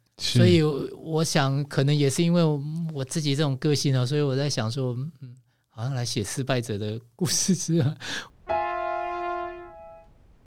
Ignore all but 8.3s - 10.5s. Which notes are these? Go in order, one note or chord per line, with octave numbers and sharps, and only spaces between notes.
F4 E5 G#5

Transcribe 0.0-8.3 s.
所以我想，可能也是因为我自己这种个性呢，所以我在想说，嗯，好像来写失败者的故事是吧？